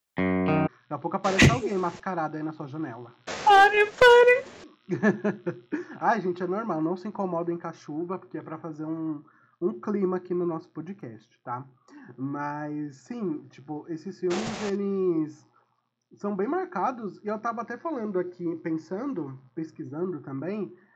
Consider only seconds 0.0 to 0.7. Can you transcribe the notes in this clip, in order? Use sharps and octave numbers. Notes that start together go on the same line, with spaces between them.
F#2
D#3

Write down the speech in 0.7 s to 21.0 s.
Daqui a pouco aparece alguém mascarado aí na sua janela. Pare, pare! Ai, gente, é normal, não se incomodem com a chuva, porque é para fazer um, um clima aqui no nosso podcast, tá? Mas sim, tipo, esses filmes eles são bem marcados e eu tava até falando aqui, pensando, pesquisando também,